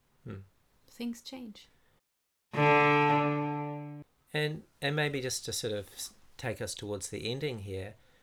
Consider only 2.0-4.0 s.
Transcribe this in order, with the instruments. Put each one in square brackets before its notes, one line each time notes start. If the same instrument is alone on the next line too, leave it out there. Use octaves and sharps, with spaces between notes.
[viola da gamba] D3